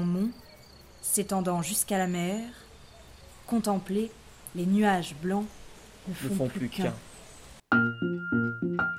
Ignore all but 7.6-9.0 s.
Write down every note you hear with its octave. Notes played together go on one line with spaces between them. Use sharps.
A#2 F6
F3
A#2
F3
F6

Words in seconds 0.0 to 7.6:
mont, s'étendant jusqu'à la mer, contempler les nuages blancs ne font, Ne font plus plus qu'un. qu'un.